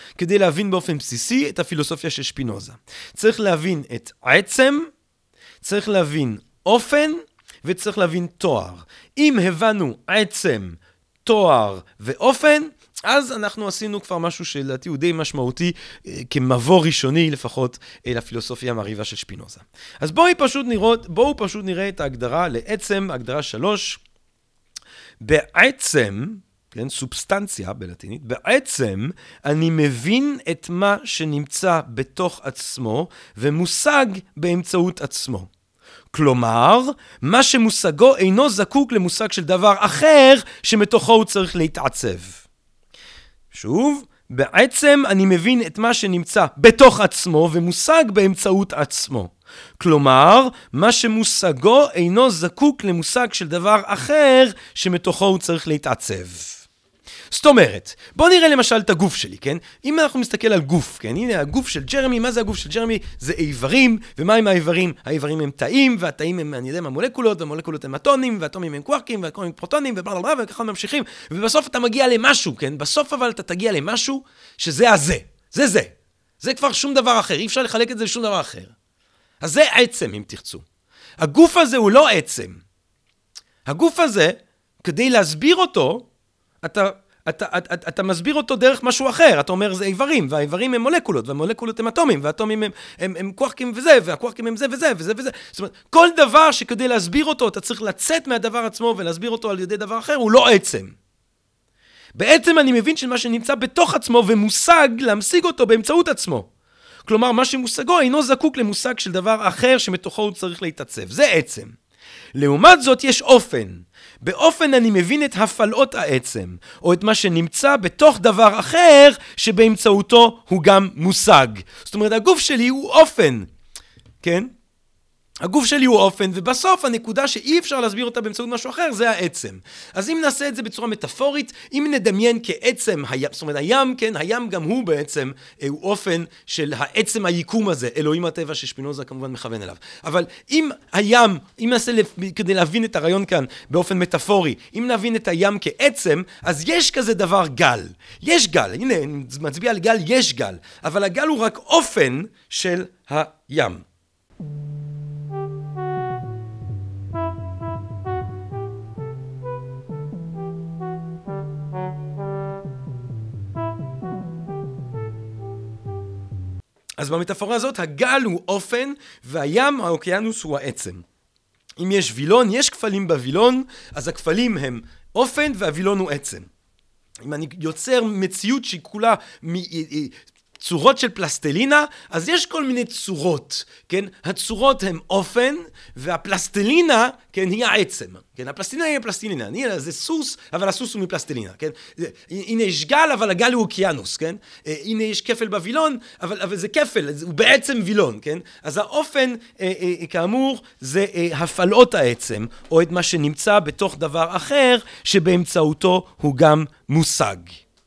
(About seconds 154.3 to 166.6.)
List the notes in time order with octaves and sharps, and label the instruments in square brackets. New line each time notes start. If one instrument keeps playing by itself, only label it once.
[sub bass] D3
[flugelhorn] G4
F#4
[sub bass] C3
B2
A2
F#2
G2
E2
[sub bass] F#2 [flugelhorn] E4
[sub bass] F#2
[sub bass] G2 [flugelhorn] E4
[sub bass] F#2
G2
G2
[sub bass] F#2 [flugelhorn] F#4
[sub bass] E2
F#2
G2
[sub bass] A2 [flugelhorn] G4
[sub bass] C3 [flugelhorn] A4
[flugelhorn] B4
[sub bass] D3 [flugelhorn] A4
[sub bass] E3
[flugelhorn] G4
F#4
[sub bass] D3 [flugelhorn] G3
[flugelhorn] F#3
G3
[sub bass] C3
B2
A2
G2
[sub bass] A2 [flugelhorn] E4
[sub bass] C3
[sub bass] E3 [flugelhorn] F#4
[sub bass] F#3
E3
[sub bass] D3 [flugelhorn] G4
[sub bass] C3
B2
[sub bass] A2 [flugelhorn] A4
[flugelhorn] G4
[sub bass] G2 [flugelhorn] G4
[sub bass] F#2